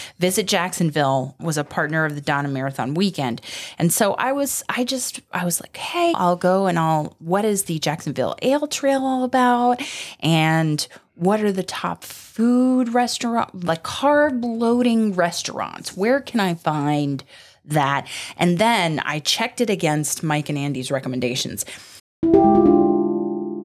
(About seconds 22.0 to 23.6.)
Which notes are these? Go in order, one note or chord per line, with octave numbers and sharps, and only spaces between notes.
E4
G4
G#3
F4
D4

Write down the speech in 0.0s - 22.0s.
Visit Jacksonville was a partner of the Donna Marathon weekend. And so I was I just I was like, "Hey, I'll go and I'll what is the Jacksonville Ale Trail all about?" And what are the top food restaurant like carb loading restaurants? Where can I find that? And then I checked it against Mike and Andi's recommendations.